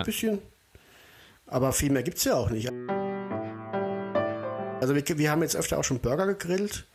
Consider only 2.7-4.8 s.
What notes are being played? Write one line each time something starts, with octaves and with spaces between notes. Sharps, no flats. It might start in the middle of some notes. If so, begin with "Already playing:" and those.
Already playing: B2
G3
A2
G3
A2 D5
C5
G3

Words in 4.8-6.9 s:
Also wir, wir haben jetzt öfter auch schon Burger gegrillt.